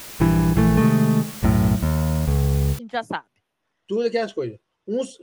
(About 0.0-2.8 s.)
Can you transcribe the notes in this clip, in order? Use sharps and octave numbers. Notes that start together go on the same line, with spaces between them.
A#1 G2 E3
A#1 E3 A3
C3 D#3 G#3 A3
B1 F#2 A2
D#2
C#2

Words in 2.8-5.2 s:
a gente já sabe. Tudo aquelas coisas. Uns,